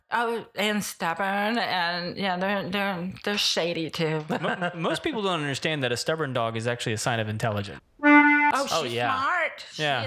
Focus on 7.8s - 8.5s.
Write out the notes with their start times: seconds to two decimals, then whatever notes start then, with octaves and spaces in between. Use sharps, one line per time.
8.02 D4
8.22 D4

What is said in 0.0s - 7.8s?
Oh, and stubborn, and yeah, they're they're they're shady too. Most people don't understand that a stubborn dog is actually a sign of intelligence.